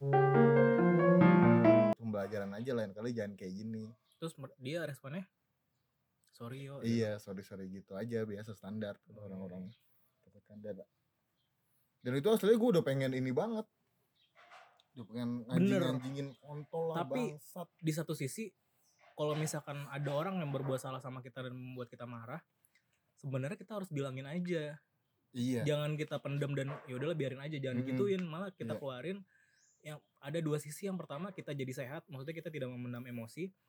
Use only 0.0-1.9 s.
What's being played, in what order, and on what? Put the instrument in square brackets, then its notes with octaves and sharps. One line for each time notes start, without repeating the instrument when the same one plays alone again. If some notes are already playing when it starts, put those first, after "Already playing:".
Already playing: [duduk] C#3
[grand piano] G4
A#3
C5
[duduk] F3 [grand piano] F4
[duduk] E3
[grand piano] C#5
[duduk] F3
[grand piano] F3 [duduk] G3
[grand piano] A#2 [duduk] A#3
[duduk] G#3 [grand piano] E4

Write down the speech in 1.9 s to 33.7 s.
pembelajaran aja lain kali jangan kayak gini. Terus dia responnya? Sorry yo. iya sorry sorry gitu aja biasa standar Oh, orang-orang tekan dada. Dan itu aslinya gue udah pengen ini banget. Udah pengen anjing anjingin kontol lah Tapi- bangsat. Di satu sisi kalau misalkan ada orang yang berbuat salah sama kita dan membuat kita marah, sebenarnya kita harus bilangin aja. iya Jangan kita pendem dan ya udahlah biarin aja, jangan Mm-mm. gituin, malah kita Iya. keluarin. Yang ada dua sisi, yang pertama kita jadi sehat, maksudnya kita tidak memendam emosi.